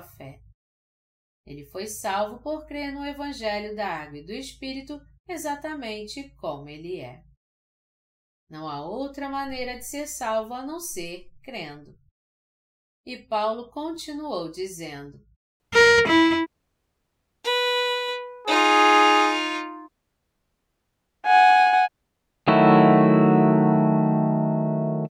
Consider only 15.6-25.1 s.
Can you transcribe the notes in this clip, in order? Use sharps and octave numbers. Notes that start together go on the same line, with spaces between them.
A#4
E4
B4
D#4 F4 G#4
F#5 G#5
D#3 F#3 A3 E4 F#4